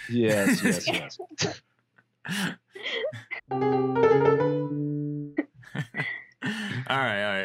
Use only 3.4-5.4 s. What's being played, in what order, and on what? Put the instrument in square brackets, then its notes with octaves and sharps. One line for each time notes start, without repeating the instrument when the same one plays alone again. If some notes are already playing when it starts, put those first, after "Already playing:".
[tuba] C3 [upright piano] G4
[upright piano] G#4
G4
A#4
A4
[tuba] C#3 [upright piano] G#4
[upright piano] A#4
A4
[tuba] D3 [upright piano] B4
[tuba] D3